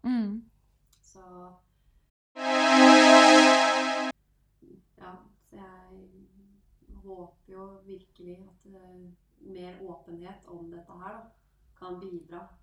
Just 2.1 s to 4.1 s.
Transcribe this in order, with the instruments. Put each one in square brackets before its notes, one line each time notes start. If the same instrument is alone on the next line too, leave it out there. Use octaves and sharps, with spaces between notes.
[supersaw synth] C4 D#4 E5 G#5